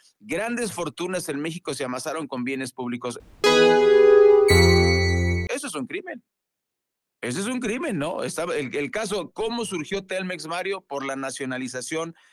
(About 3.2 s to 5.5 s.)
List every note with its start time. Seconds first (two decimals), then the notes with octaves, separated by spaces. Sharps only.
3.44 D#3 E3 B3 G#4 B4
3.77 G4
4.48 F2 B6 C#7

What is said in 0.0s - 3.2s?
Grandes fortunas en México se amasaron con bienes públicos.